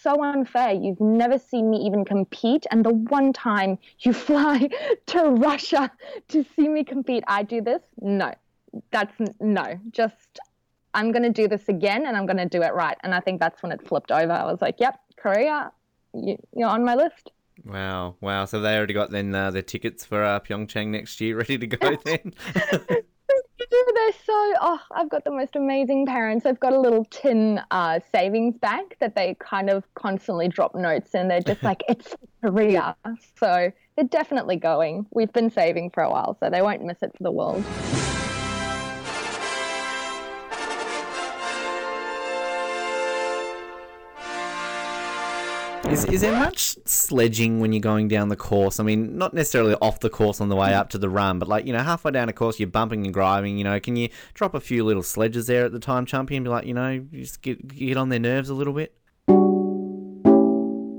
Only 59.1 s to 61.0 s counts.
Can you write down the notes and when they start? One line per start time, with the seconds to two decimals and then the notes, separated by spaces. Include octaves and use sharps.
59.28 G3 D4 F#4
60.25 A3 C#4 E4 G4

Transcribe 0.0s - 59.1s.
so unfair. You've never seen me even compete, and the one time you fly to Russia to see me compete, I do this. No, that's no, just I'm going to do this again and I'm going to do it right. And I think that's when it flipped over. I was like, yep, Korea, you, you're on my list. wow, wow. So they already got then uh, their tickets for uh, Pyeongchang next year ready to go then. They're so, oh, I've got the most amazing parents. They've got a little tin uh, savings bank that they kind of constantly drop notes in. They're just like, it's Korea. So they're definitely going. We've been saving for a while, so they won't miss it for the world. Is, is there much sledging when you're going down the course? I mean, not necessarily off the course on the way up to the run, but like, you know, halfway down a course, you're bumping and grinding, you know, can you drop a few little sledges there at the time champion? Be like, you know, you just get, get on their nerves a little bit?